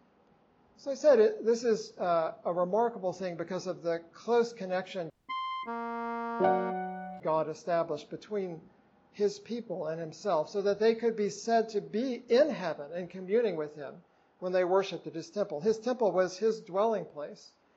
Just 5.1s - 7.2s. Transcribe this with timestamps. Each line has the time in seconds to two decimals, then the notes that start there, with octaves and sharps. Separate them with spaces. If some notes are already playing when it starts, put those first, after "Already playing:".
5.29 C6
5.66 A#3
6.40 F#3 D5 F#5